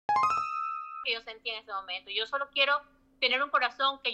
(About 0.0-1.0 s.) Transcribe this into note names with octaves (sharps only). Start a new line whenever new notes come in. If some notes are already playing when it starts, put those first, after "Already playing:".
G#5
C6
D#6
E6
D#6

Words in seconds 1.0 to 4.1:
que yo sentía en ese momento. Yo solo quiero tener un corazón que